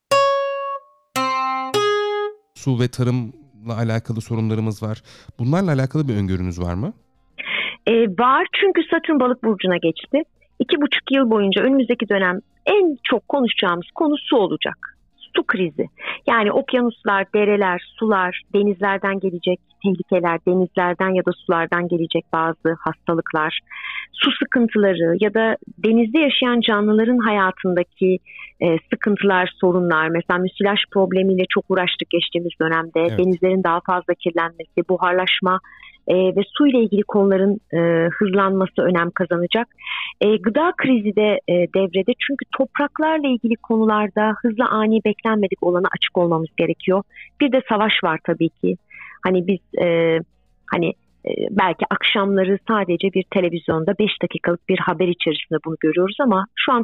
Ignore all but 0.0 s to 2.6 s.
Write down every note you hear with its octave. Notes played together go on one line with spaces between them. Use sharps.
C#5
C4
G#4